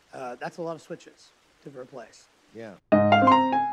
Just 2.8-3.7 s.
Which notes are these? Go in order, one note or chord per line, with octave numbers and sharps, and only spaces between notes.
G#2 D#5
F5
C4
C6
A#5
G#5